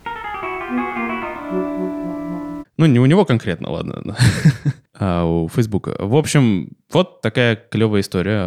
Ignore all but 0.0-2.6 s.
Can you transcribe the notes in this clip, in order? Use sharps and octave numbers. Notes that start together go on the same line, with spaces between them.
A#4
A4
G#4
G4
E4 F#4
F4 G4
B3
F#4 G#4
F#4
A#3 F4 G4
E4 F#4
D#4 F4
D4 E4
F#3
F#3
F3
F3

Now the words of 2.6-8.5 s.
Ну, не у него конкретно, ладно, а у Фейсбука. В общем, вот такая клевая история.